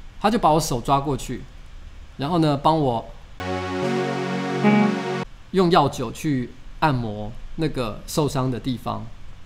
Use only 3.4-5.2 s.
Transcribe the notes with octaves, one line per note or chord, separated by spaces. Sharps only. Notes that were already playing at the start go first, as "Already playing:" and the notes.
Already playing: F#2 F#3 C#4 F#4
C#3 F#3 A#3 F#4
G#3